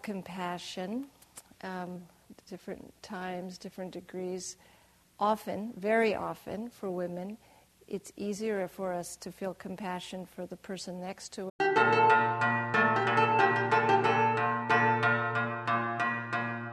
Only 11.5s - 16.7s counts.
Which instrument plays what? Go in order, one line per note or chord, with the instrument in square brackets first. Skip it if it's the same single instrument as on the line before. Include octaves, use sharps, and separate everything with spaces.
[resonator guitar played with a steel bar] G4
A#2 A4
A4
A#2
A#2
A#2 A3
G4
A#2
A4
A#2 G4
G4
A#2 A4
G4
A#2 A4
A#2
A#2 A4
A#2
A#2
A#2
A#2
A#2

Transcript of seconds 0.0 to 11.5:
compassion, um, different times, different degrees often, very often, for women, it's easier for us to feel compassion for the person next to